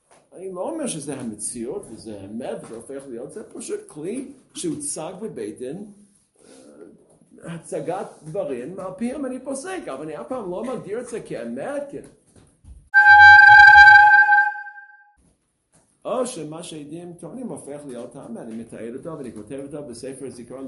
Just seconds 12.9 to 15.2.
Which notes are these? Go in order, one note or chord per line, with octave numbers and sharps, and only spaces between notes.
G#5 G6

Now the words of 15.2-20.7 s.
או שמה שעדים טוענים הופך להיות האמת, אני מתעד אותו ואני כותב אותו בספר זיכרון